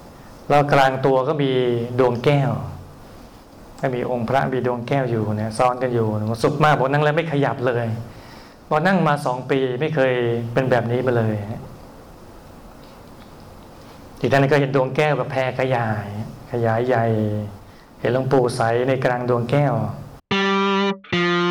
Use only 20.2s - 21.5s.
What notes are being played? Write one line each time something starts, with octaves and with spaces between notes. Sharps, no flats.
G3
F3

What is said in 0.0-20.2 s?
แล้วกลางตัวก็มีดวงแก้วก็มีองค์พระมีดวงแก้วอยู่เนี่ยซ้อนกันอยู่สุขมากบอกนั่งแล้วไม่ขยับเลยพอนั่งมาสองปีไม่เคยเป็นแบบนี้มาเลยอีกท่านก็เห็นดวงแก้วแบบแพร่ขยายขยายใหญ่เห็นหลวงปู่ใสในกลางดวงแก้ว